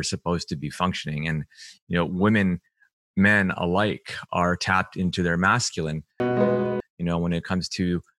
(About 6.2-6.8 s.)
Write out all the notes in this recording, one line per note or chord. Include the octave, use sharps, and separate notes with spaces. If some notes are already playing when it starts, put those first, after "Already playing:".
Already playing: B2
G#3 B3